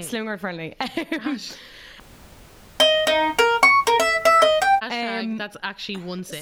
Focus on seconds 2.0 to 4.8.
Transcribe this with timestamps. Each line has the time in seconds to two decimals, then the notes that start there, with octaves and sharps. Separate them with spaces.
2.80 D#5
3.07 D#4
3.39 A#4
3.63 C#6
3.87 A#4
4.00 E5
4.25 E5
4.42 D#5
4.62 G5